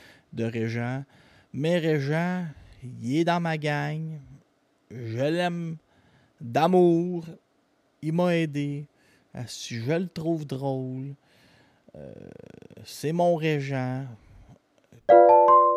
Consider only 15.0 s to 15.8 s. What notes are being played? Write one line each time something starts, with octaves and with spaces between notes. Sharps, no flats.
F4 B4 D5 F5
A5
C6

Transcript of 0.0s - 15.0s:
de Régent. Mais Régent, il est dans ma gang. Je l'aime d'amour. Il m'a aidé. Ah, Si je le trouve drôle, euh, c'est mon Régent.